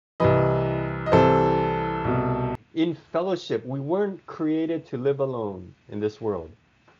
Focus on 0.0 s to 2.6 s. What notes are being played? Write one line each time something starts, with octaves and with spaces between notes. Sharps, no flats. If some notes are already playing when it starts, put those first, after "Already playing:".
C2 C3 E3 B4 D#5
D#5
C2 C3 E3 A4 C5
C2 B2